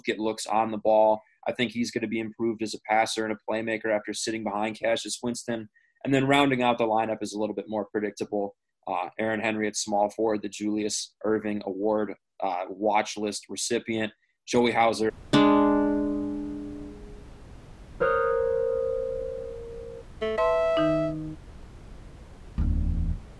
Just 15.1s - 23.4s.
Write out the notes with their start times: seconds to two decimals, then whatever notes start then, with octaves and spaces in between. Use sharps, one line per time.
15.33 G#3 D4
18.00 A#4 C5 C#5 D#6 F6 F#6
20.21 A3
20.38 B4 E5 A5 C6
20.77 D#3 D#4
22.58 D1 E2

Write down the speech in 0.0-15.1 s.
get looks on the ball. I think he's going to be improved as a passer and a playmaker after sitting behind Cassius Winston. And then rounding out the lineup is a little bit more predictable. Uh, Aaron Henry at small forward, the Julius Erving Award uh, watch list recipient. Joey Hauser